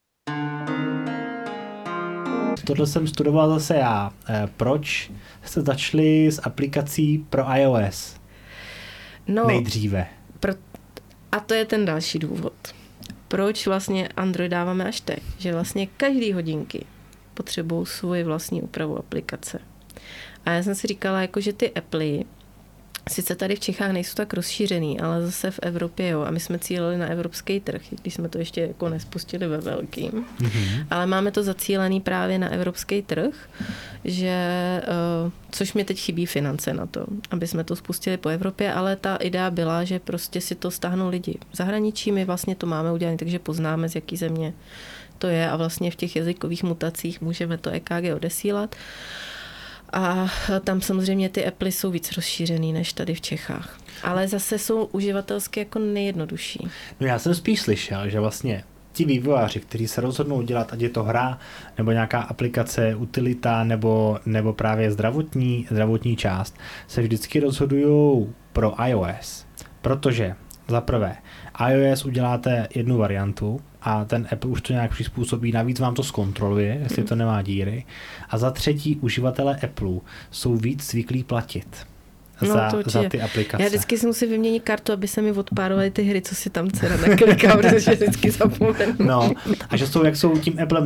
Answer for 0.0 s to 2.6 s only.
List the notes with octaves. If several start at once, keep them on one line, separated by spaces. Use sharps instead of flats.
D3
D4
D#3 C4
A#3
G#3
F3
C4 D4
A#3
G#3